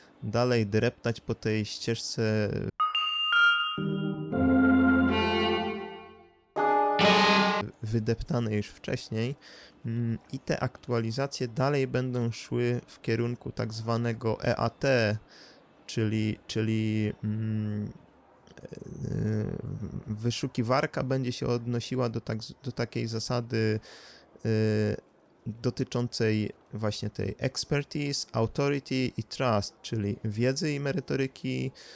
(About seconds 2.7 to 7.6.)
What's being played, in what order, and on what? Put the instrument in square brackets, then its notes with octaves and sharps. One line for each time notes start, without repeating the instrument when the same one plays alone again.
[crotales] D#6
F7
F6
[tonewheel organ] D#3 G3
[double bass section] F2 F3 G#3 [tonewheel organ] A3 C4 F5
[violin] A3 [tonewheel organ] F4 G4
[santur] D4 G#4 D#5
[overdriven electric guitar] G3 D#5 [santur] G#4 A4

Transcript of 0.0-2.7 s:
dalej dreptać po tej ścieżce